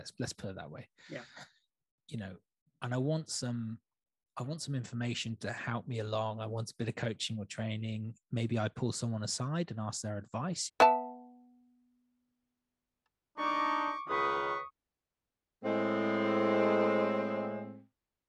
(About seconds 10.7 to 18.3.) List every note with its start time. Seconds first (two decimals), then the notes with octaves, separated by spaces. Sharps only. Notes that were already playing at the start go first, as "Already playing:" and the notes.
10.80 B3 E5 A5
13.38 D4 D#4 C#6 D6
14.08 C#2 D#3 B4 C#6 D#6
15.64 A2 G#3 C4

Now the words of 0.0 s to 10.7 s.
Let's let's put it that way. Yeah. You know, and I want some I want some information to help me along. I want a bit of coaching or training. Maybe I pull someone aside and ask their advice.